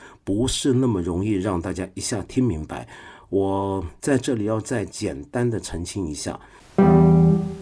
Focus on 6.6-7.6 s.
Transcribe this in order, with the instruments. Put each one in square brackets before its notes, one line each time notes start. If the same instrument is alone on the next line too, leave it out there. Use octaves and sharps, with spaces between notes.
[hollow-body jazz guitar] E2 G3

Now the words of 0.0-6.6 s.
不是那么容易让大家一下听明白。我在这里要再简单的澄清一下，